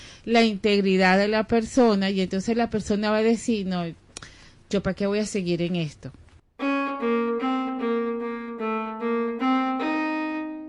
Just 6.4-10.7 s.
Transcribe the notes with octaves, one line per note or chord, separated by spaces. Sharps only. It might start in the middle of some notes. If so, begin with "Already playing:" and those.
C#4
A#3
C4
A#3
A#3
A3
A#3
C4
D#4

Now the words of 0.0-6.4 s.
la integridad de la persona, y entonces la persona va a decir, no, yo para qué voy a seguir en esto.